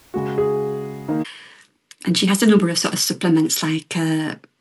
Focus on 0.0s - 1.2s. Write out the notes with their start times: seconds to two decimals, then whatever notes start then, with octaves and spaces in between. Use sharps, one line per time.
0.14 C#3 G#3 F#4
0.38 G#4
1.08 D#3 A#3 D#4